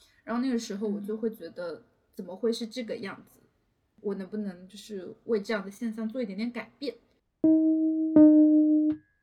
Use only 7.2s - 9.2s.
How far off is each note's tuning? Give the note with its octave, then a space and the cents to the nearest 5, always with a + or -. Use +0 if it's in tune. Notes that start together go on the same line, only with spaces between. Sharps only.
D#4 +30
D#4 -35